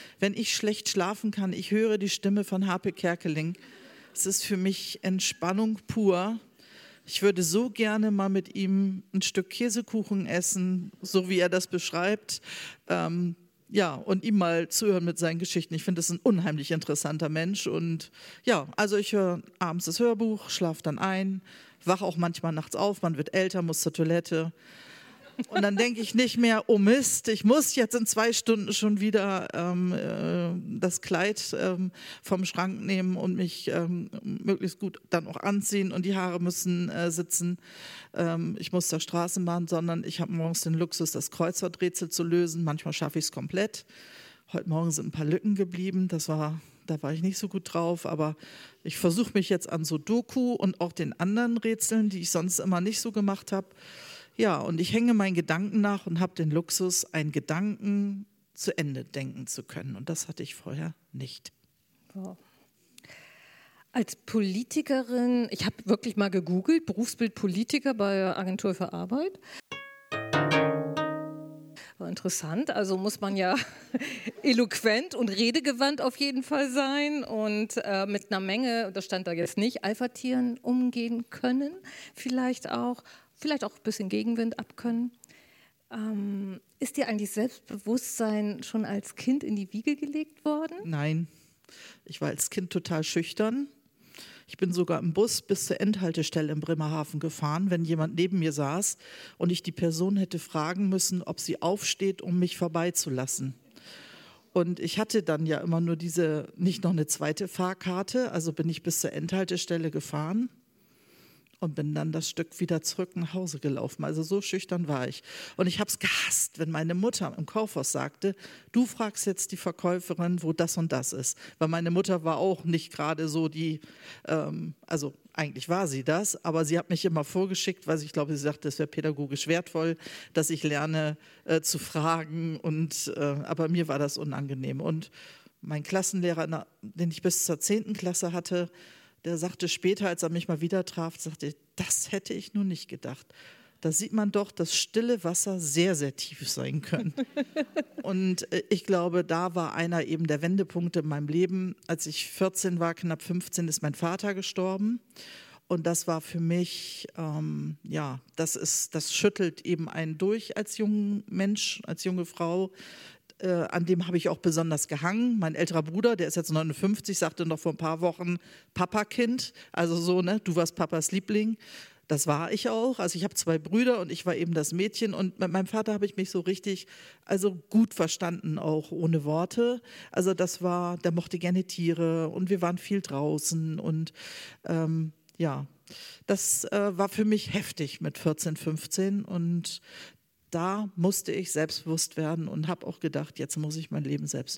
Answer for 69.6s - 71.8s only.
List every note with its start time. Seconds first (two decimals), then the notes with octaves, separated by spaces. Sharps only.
69.72 C#5
70.12 A2 D#5
70.33 D3 E3 C4 D#4 F4 F#4
70.51 D3 D#3 C#4 D#4 C#5 G5
70.97 D#4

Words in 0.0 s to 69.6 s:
wenn ich schlecht schlafen kann, ich höre die Stimme von Harpe Kerkeling. Es ist für mich Entspannung pur. Ich würde so gerne mal mit ihm ein Stück Käsekuchen essen, so wie er das beschreibt. Ähm, ja, und ihm mal zuhören mit seinen Geschichten. Ich finde, es ein unheimlich interessanter Mensch. Und ja, also ich höre abends das Hörbuch, schlafe dann ein, wache auch manchmal nachts auf, man wird älter, muss zur Toilette. Und dann denke ich nicht mehr, oh Mist, ich muss jetzt in zwei Stunden schon wieder ähm, äh, das Kleid ähm, vom Schrank nehmen und mich ähm, möglichst gut dann auch anziehen und die Haare müssen äh, sitzen. Ähm, ich muss zur Straßenbahn, sondern ich habe morgens den Luxus, das Kreuzworträtsel zu lösen. Manchmal schaffe ich es komplett. Heute Morgen sind ein paar Lücken geblieben. Das war, da war ich nicht so gut drauf, aber ich versuche mich jetzt an so Doku und auch den anderen Rätseln, die ich sonst immer nicht so gemacht habe. Ja, und ich hänge meinen Gedanken nach und habe den Luxus, einen Gedanken zu Ende denken zu können. Und das hatte ich vorher nicht. Wow. Als Politikerin, ich habe wirklich mal gegoogelt, Berufsbild Politiker bei Agentur für Arbeit.